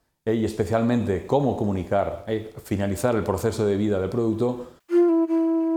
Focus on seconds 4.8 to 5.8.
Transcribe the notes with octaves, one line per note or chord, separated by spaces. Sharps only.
F4
E4
E4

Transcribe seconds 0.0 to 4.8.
y especialmente cómo comunicar, finalizar el proceso de vida del producto